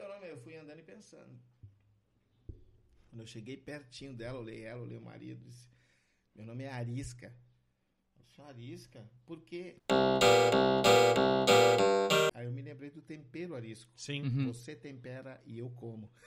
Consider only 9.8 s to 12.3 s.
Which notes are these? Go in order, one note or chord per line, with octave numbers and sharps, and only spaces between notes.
C2
A#2 G3 B3
C2
A#2 G3 B3
C2
A#2 G3 B3
G2
D#3 G3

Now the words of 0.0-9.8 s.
teu nome. Eu fui andando e pensando. Quando eu cheguei pertinho dela, olhei ela, olhei o marido, disse, meu nome é Arisca. Arisca? Por quê?